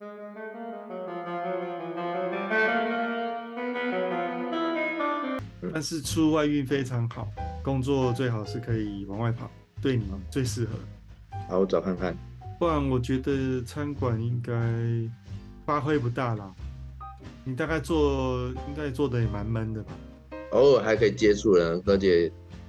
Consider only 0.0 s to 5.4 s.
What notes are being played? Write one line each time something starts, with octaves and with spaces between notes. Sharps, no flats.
G#3
G#3
A3
A#3
G#3
F#3
F3
F3
F#3
F3
E3
F3
F#3
G3
A3
A#3
A#3
B3
B3
F#3
F3
B3
E4
D#4
D4
C4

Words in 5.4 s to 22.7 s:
但是出外运非常好，工作最好是可以往外跑，对你最适合。好，我找看看。不然我觉得餐馆应该发挥不大啦。你大概做应该做的也蛮闷的吧？偶尔还可以接触人，而且